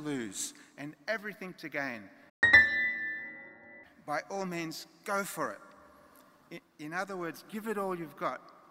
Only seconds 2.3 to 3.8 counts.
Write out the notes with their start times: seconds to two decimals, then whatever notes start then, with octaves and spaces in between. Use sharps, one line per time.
2.43 A#6
2.53 A6 B6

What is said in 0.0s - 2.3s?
lose and everything to gain,